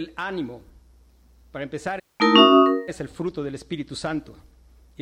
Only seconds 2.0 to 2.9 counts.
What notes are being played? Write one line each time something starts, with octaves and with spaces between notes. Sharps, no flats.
A3 A#3 D#4 E4 A#4 A5
C#4 F#4 E5 D#6
A#4